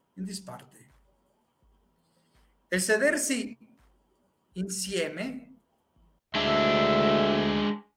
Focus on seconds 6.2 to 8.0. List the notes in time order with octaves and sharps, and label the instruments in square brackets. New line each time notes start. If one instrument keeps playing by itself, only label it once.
[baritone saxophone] D2 [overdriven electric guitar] G#3 D4 [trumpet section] E5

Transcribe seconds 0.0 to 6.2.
In disparte. El sedersi insieme,